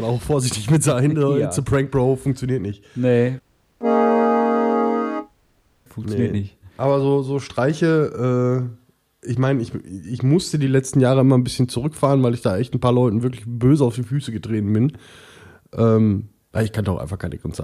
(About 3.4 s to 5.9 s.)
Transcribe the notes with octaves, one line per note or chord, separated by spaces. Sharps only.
A#3 C#4 D#4 G#4